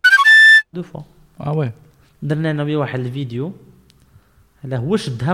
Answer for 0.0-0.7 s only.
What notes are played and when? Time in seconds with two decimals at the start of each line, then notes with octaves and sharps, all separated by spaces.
0.04 F#6
0.11 G6
0.18 C#6
0.25 A6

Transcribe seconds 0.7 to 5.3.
de fois Ah ouais. درنا أنا وياه واحد الفيديو هذا هو شدها